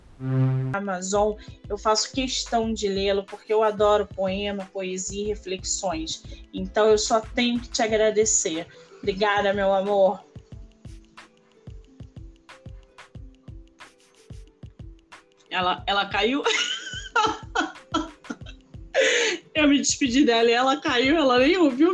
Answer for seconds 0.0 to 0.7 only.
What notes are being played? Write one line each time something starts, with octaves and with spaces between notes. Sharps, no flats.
C3